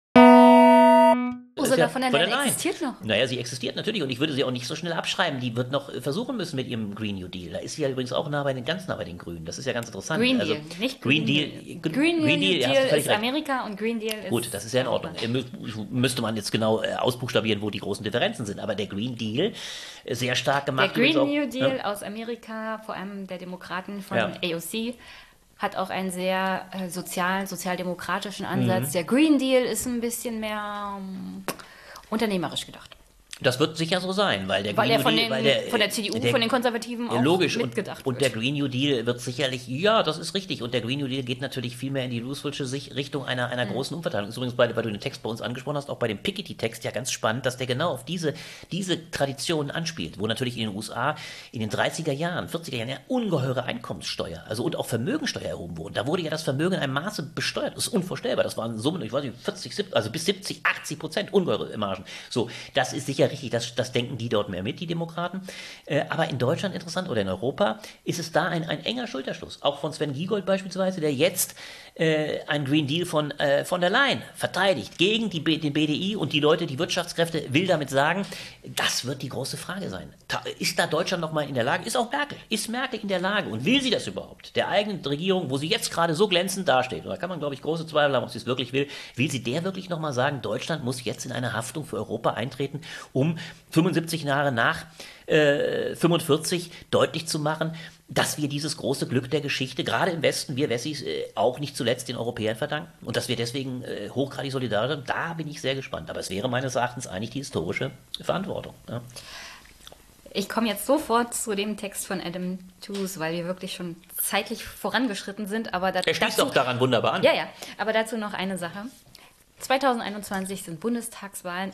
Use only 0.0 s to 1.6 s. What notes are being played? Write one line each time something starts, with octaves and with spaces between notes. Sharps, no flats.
B3 E5 A#5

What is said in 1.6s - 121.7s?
Ursula ja, von der Leyen existiert noch. Naja, sie existiert natürlich und ich würde sie auch nicht so schnell abschreiben. Die wird noch versuchen müssen mit ihrem Green New Deal. Da ist sie ja übrigens auch nah bei den, ganz nah bei den Grünen. Das ist ja ganz interessant. Green also, Deal, nicht Green, Green Deal. Deal. Green, Green Deal, Deal ist recht. Amerika und Green Deal ist. Gut, das ist ja in Ordnung. Müsste man jetzt genau äh, ausbuchstabieren, wo die großen Differenzen sind. Aber der Green Deal, äh, sehr stark gemacht. Der Green auch, New Deal ja. aus Amerika, vor allem der Demokraten von ja. AOC hat auch einen sehr äh, sozialen, sozialdemokratischen Ansatz. Mhm. Der Green Deal ist ein bisschen mehr um, unternehmerisch gedacht. Das wird sicher so sein, weil der weil Green New Deal, den, weil der, von der CDU, der, von den Konservativen auch logisch, mitgedacht und, und der Green New Deal wird sicherlich, ja, das ist richtig, und der Green New Deal geht natürlich viel mehr in die Roosevelsche Richtung einer, einer mhm. großen Umverteilung. Ist übrigens, bei, weil du den Text bei uns angesprochen hast, auch bei dem Piketty-Text ja ganz spannend, dass der genau auf diese, diese Tradition anspielt, wo natürlich in den USA in den 30er Jahren, 40er Jahren ja ungeheure Einkommenssteuer, also und auch Vermögensteuer erhoben wurden. Da wurde ja das Vermögen in einem Maße besteuert. Das ist unvorstellbar. Das waren Summen, ich weiß nicht, 40, 70, also bis 70, 80 Prozent ungeheure Margen. So, das ist sicher richtig, das, das denken die dort mehr mit, die Demokraten. Äh, aber in Deutschland interessant oder in Europa ist es da ein, ein enger Schulterschluss. Auch von Sven Giegold beispielsweise, der jetzt äh, ein Green Deal von, äh, von der Leyen verteidigt gegen die, den BDI und die Leute, die Wirtschaftskräfte, will damit sagen, das wird die große Frage sein. Ist da Deutschland nochmal in der Lage? Ist auch Merkel. Ist Merkel in der Lage? Und will sie das überhaupt? Der eigenen Regierung, wo sie jetzt gerade so glänzend dasteht, da kann man, glaube ich, große Zweifel haben, ob sie es wirklich will, will sie der wirklich nochmal sagen, Deutschland muss jetzt in eine Haftung für Europa eintreten, um 75 Jahre nach äh, 45 deutlich zu machen, dass wir dieses große Glück der Geschichte, gerade im Westen, wir Wessis, äh, auch nicht zuletzt den Europäern verdanken und dass wir deswegen äh, hochgradig solidarisch sind, da bin ich sehr gespannt. Aber es wäre meines Erachtens eigentlich die historische Verantwortung. Ja. Ich komme jetzt sofort zu dem Text von Adam Tooze, weil wir wirklich schon zeitlich vorangeschritten sind. Aber da, er schließt auch daran wunderbar an. Ja, ja. Aber dazu noch eine Sache. 2021 sind Bundestagswahlen.